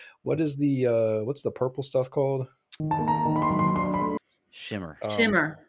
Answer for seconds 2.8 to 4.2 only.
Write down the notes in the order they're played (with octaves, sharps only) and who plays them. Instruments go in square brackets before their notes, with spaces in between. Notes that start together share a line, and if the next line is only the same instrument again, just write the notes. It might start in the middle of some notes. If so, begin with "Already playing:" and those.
Already playing: [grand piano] D#3
[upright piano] A5
[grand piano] A#3
[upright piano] A#5
[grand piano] D#3
[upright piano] B5
C6
[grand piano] F#3
[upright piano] C6
[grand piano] D4 [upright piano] C6
[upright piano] B5
[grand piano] A3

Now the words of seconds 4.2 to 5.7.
Shimmer. Um, Shimmer.